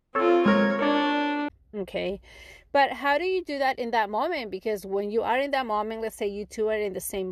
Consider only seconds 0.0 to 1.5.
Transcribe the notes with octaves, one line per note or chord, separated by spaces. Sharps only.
C4 F4 A4 C#5
G#3 A#4 C#5
D4 A#4 C#5 D5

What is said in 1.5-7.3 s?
Okay. But how do you do that in that moment? Because when you are in that moment, let's say you two are in the same